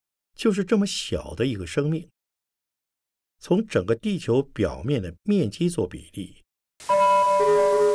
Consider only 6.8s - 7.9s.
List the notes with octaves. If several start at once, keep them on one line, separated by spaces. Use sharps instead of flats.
D5 B5
D5
D5
G#4
D5
G#4